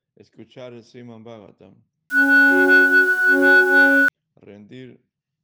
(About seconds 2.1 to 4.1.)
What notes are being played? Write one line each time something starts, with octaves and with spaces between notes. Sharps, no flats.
C#4 F#6
F#4
F#4
C#4
C#4 F#6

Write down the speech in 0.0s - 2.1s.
escuchar el Sriman Bhagavatam,